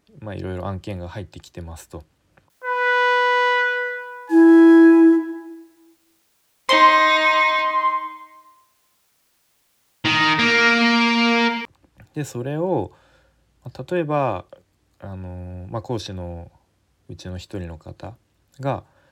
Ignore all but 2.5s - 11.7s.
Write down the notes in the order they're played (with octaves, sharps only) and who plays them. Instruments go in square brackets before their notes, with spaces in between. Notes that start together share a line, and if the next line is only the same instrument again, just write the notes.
[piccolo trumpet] B4
[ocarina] E4 [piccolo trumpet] G#5
[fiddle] D#4 [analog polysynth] C6
[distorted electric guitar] D#3
A#3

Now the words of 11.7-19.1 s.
でそれを例えばあの、まあ、講師のうちの一人の方が、